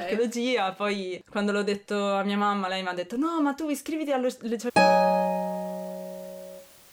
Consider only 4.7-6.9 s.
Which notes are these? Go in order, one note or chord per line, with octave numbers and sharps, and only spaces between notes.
F#3 D#5 G#5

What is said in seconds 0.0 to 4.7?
Ok. archeologia. Poi, quando l'ho detto a mia mamma, lei mi ha detto: No, ma tu iscriviti al liceo